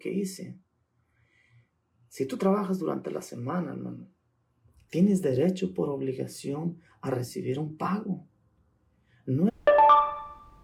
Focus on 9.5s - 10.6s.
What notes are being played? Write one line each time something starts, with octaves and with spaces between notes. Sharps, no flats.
D5
A5
D6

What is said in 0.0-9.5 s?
que hice. Si tú trabajas durante la semana, hermano, tienes derecho por obligación a recibir un pago. No